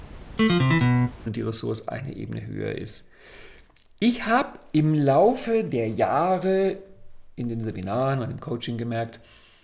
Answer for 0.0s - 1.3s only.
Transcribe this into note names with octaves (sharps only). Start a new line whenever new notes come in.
A3
F3
C3
E3
B2